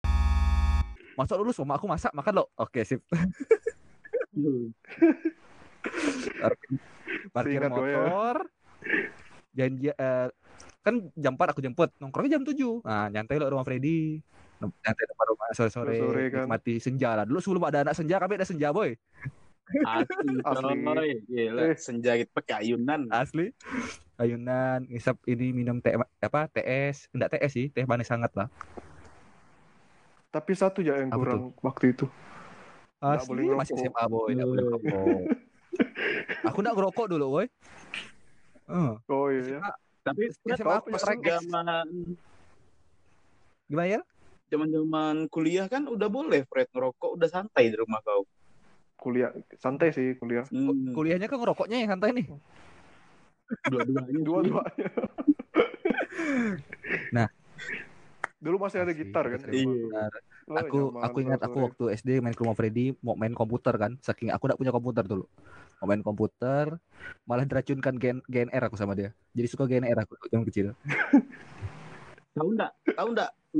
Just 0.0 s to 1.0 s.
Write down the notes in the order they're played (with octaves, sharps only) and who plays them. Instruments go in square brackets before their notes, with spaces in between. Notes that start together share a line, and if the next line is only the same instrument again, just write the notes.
[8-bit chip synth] A1 D2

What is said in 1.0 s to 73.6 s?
masa lu sama aku masak makan lo. Oke sip. Parkir, Seingat ya. motor. Janji eh, kan jam 4 aku jemput nongkrongnya jam 7 nah nyantai lo rumah Freddy. Nyantai depan rumah sore-sore Sore-sore kan. nikmati senja lah. Dulu sebelum ada anak senja kami ada senja boy. Asli, Asli. Gila, Eh. senja gitu pakai ayunan. asli. Ayunan ngisap ini minum teh apa TS enggak TS sih teh manis sangat lah Tapi satu ya yang Apa kurang waktu itu. Nggak boleh asli masih. SMA boy enggak boleh ngerokok aku enggak ngerokok dulu boy Eh, Oh iya. ya. Tapi SMA aku pas sering zaman gimana ya zaman zaman kuliah kan udah boleh Fred ngerokok, udah santai di rumah kau. Kuliah santai sih kuliah. Hmm, kuliahnya kan ngerokoknya yang santai nih dua-duanya. Dua-duanya. Nah. Dulu masih ada gitar kan. Iya. Oh, aku zaman aku ingat aku waktu SD main ke rumah Freddy mau main komputer kan saking aku enggak punya komputer dulu mau main komputer malah diracunkan gen GNR aku sama dia jadi suka GNR aku yang kecil Tahu enggak? Tahu enggak?